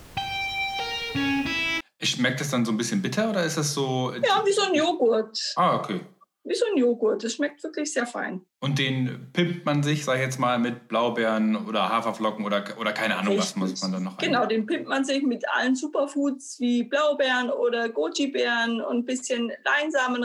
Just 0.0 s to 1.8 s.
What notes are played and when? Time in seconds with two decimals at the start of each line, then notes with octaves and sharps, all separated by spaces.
0.17 G5
0.79 A#4
1.15 C#4
1.46 E4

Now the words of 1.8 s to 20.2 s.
Schmeckt das dann so ein bisschen bitter oder ist das so? Ja, wie so ein Joghurt. Ah, okay. Wie so ein Joghurt. Das schmeckt wirklich sehr fein. Und den pimpt man sich, sag ich jetzt mal, mit Blaubeeren oder Haferflocken oder, oder keine Ahnung, Richtig. was muss man dann noch Genau, rein? den pimpt man sich mit allen Superfoods wie Blaubeeren oder Goji-Beeren und ein bisschen Leinsamen